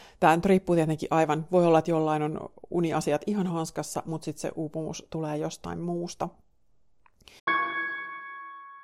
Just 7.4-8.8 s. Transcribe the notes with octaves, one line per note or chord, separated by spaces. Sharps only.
C#6 G#6 C#7